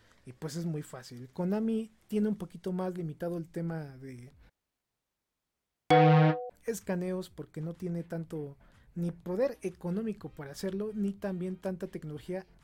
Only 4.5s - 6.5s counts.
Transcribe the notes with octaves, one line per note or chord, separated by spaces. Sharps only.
D#3 B4 F#5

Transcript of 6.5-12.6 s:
escaneos porque no tiene tanto ni poder económico para hacerlo, ni también tanta tecnología